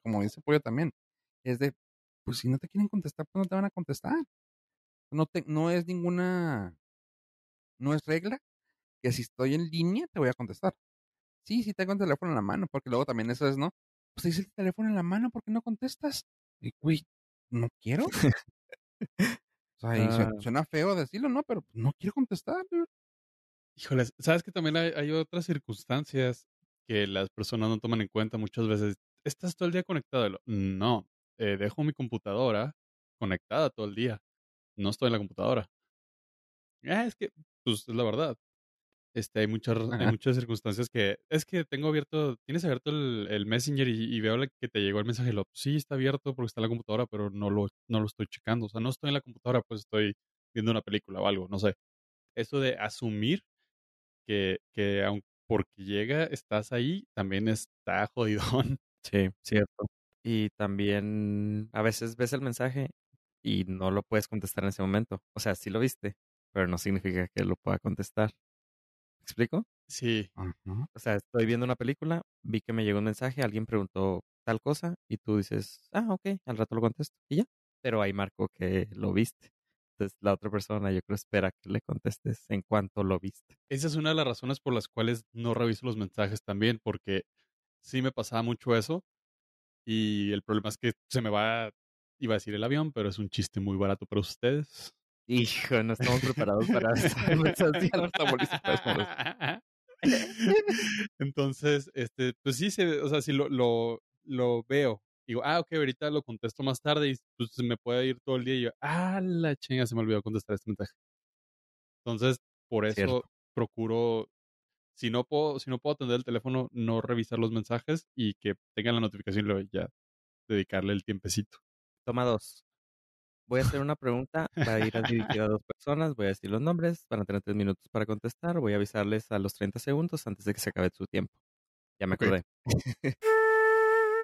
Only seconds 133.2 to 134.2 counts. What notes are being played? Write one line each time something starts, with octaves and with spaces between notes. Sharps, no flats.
A4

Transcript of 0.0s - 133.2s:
como dice Pollo también, es de, pues si no te quieren contestar, pues no te van a contestar. No te, no es ninguna, no es regla que si estoy en línea te voy a contestar. Sí, sí tengo el teléfono en la mano, porque luego también eso es, ¿no? Pues dice el teléfono en la mano, ¿por qué no contestas? Y, güey, no quiero. O sea, y suena, Ah. suena feo decirlo, ¿no? Pero no quiero contestar. Híjoles, sabes que también hay, hay otras circunstancias que las personas no toman en cuenta muchas veces. ¿Estás todo el día conectado? No, eh, dejo mi computadora conectada todo el día. No estoy en la computadora. Ah, es que, pues es la verdad. Este, hay muchas, hay muchas circunstancias que es que tengo abierto, tienes abierto el, el Messenger y, y veo que te llegó el mensaje. Lo, sí, está abierto porque está en la computadora, pero no lo, no lo estoy checando. O sea, no estoy en la computadora, pues estoy viendo una película o algo, no sé. Eso de asumir que, que aun porque llega, estás ahí, también está jodidón. Sí, cierto. Y también a veces ves el mensaje y no lo puedes contestar en ese momento. O sea, sí lo viste, pero no significa que lo pueda contestar. ¿Me explico? Sí. O sea, estoy viendo una película, vi que me llegó un mensaje, alguien preguntó tal cosa y tú dices, ah, ok, al rato lo contesto y ya. Pero ahí marco que lo viste. Entonces la otra persona yo creo espera que le contestes en cuanto lo viste. esa es una de las razones por las cuales no reviso los mensajes también, porque sí me pasaba mucho eso. Y el problema es que se me va, iba a decir el avión, pero es un chiste muy barato para ustedes. Hijo, no estamos preparados para esta. Entonces, este, pues sí, se, o sea, si lo, lo, lo veo, digo, ah, ok, ahorita lo contesto más tarde y pues se me puede ir todo el día y yo, ah, la chinga, se me olvidó contestar este mensaje. Entonces, por eso Cierto. procuro, si no puedo, si no puedo atender el teléfono, no revisar los mensajes y que tengan la notificación y luego ya dedicarle el tiempecito. Toma dos. Voy a hacer una pregunta, va a ir dirigida a dos personas, voy a decir los nombres, van a tener tres minutos para contestar, voy a avisarles a los 30 segundos antes de que se acabe su tiempo. Ya me acordé.